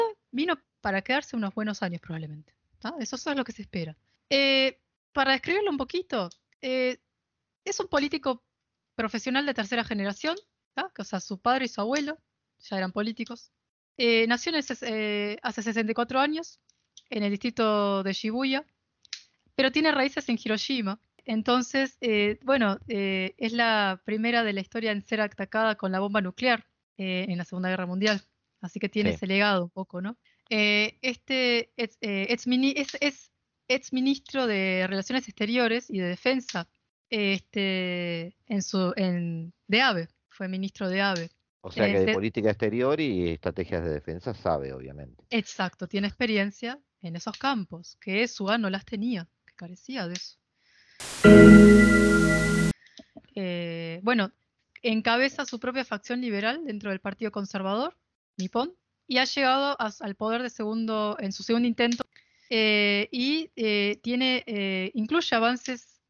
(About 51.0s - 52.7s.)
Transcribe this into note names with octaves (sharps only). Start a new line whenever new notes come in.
A#1 A#2 E3 G#3 F6 B6